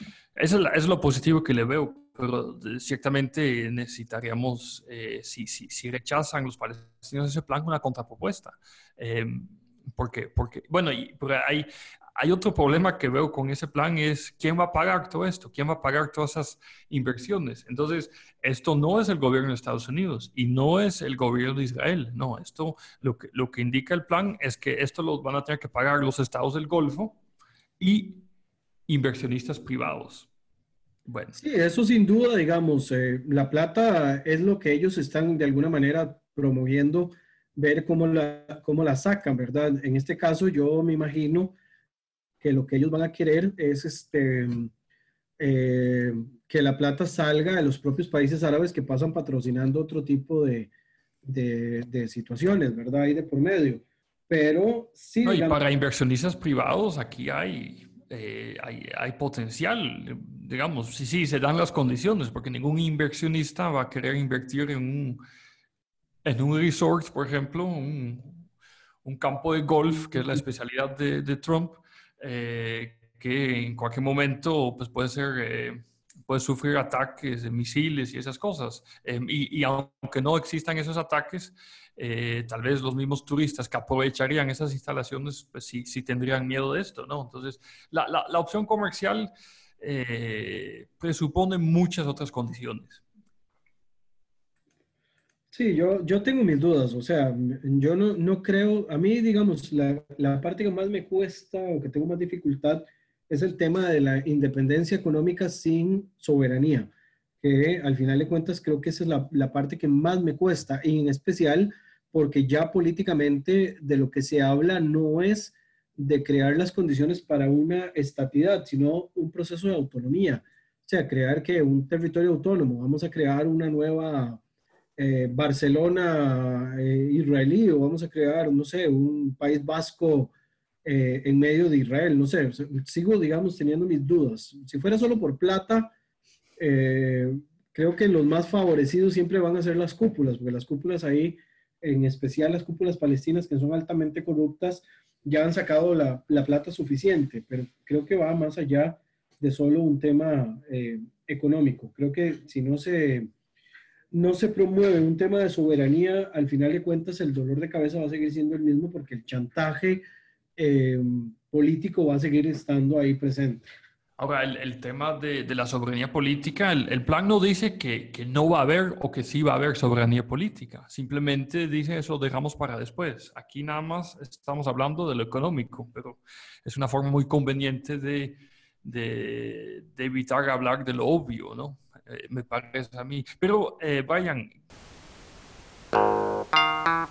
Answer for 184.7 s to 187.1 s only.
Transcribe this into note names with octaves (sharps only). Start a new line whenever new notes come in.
G#1 G#2
D#3 F5
E3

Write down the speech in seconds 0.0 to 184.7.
eso es, lo positivo que le veo pero ciertamente necesitaríamos, eh, si, si, si, rechazan los palestinos ese plan, una contrapropuesta. Eh, porque, porque, bueno, hay, hay otro problema que veo con ese plan es quién va a pagar todo esto, quién va a pagar todas esas inversiones. Entonces, esto no es el gobierno de Estados Unidos y no es el gobierno de Israel. No, esto lo que, lo que indica el plan es que esto lo van a tener que pagar los estados del Golfo y inversionistas privados. Bueno. Sí, eso sin duda, digamos, eh, la plata es lo que ellos están de alguna manera promoviendo, ver cómo la, cómo la sacan, ¿verdad? En este caso yo me imagino que lo que ellos van a querer es este, eh, que la plata salga de los propios países árabes que pasan patrocinando otro tipo de, de, situaciones, ¿verdad? Ahí de por medio. Pero sí. y para inversionistas privados aquí hay, eh, hay, hay, potencial, digamos, sí, sí, se dan las condiciones, porque ningún inversionista va a querer invertir en un, en un resort, por ejemplo, un, un campo de golf, que es la especialidad de, de Trump, eh, que en cualquier momento pues, puede, ser, eh, puede sufrir ataques de misiles y esas cosas. Em, y, aunque no existan esos ataques, eh, tal vez los mismos turistas que aprovecharían esas instalaciones, pues sí, sí tendrían miedo de esto, ¿no? Entonces, la, la, la opción comercial presupone muchas otras condiciones. Sí, yo, yo tengo mis dudas, o sea, yo no, no creo, a mí, digamos, la, la, parte que más me cuesta o que tengo más dificultad es el tema de la independencia económica sin soberanía, que al final de cuentas creo que esa es la, la parte que más me cuesta, y en especial porque ya políticamente de lo que se habla no es de crear las condiciones para una estatidad, sino un proceso de autonomía, o sea, crear que un territorio autónomo, vamos a crear una nueva eh, Barcelona eh, israelí o vamos a crear, no sé, un país vasco eh, en medio de Israel, no sé, sigo, digamos, teniendo mis dudas. Si fuera solo por plata, creo que los más favorecidos siempre van a ser las cúpulas, porque las cúpulas ahí, en especial las cúpulas palestinas que son altamente corruptas, ya han sacado la, la plata suficiente, pero creo que va más allá de solo un tema económico. Creo que si no se no se promueve un tema de soberanía, al final de cuentas el dolor de cabeza va a seguir siendo el mismo porque el chantaje eh, político va a seguir estando ahí presente. Ahora, el, tema de, la soberanía política, el, plan no dice que, no va a haber o que sí va a haber soberanía política. Simplemente dice eso, dejamos para después. Aquí nada más estamos hablando de lo económico, pero es una forma muy conveniente de, de evitar hablar de lo obvio, ¿no? Eh, me parece a mí. Pero, eh, Brian,